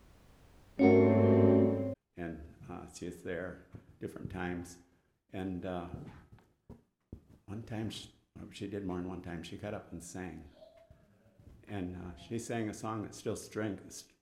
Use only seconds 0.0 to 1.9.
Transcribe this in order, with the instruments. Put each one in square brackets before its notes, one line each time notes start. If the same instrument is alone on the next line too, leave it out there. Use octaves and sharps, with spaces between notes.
[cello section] G#2 C4 [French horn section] G3 A3 [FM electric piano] C#4 F#4 A#4 [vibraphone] C#5